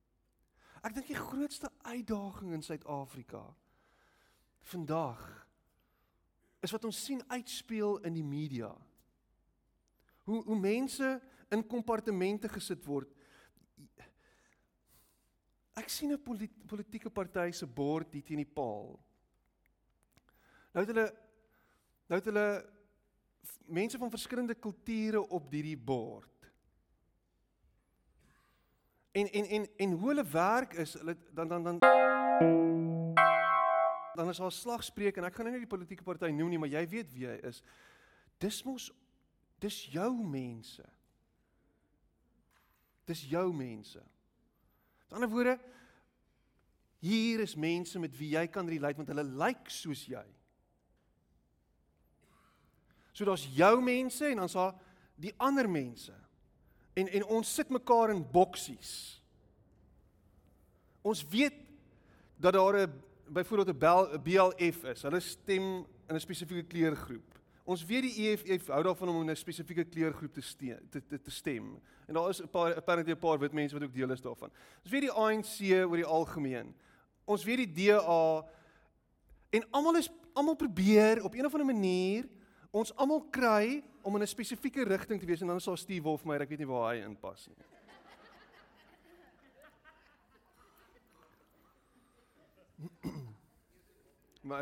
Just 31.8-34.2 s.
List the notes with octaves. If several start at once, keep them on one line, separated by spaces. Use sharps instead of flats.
C4 D#5 F5 G#5
E3
E5 F#5 G5 C6 C#6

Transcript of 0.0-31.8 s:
Ek dink die grootste uitdaging in Suid-Afrika vandag is wat ons sien uitspeel in die media. Hoe hoe mense in kompartemente gesit word. Ek sien 'n politieke party se bord hier teen die paal. Nou het hulle nou het hulle mense van verskillende kulture op hierdie bord. En en en en hoe hulle werk is, hulle dan dan dan